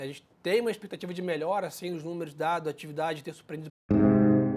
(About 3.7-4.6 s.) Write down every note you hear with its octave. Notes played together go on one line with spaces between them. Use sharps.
G#2 C3